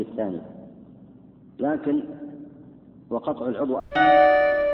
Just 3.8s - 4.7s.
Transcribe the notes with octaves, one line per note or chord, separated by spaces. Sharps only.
D#4 D5 F#5